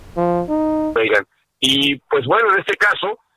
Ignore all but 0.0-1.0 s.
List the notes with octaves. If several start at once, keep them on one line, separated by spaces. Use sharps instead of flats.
F3
D#4